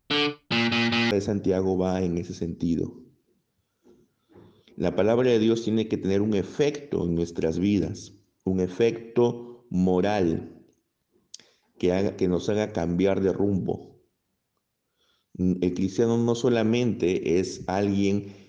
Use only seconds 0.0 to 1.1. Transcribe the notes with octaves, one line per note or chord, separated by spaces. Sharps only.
D3
A#2
A#2
A#2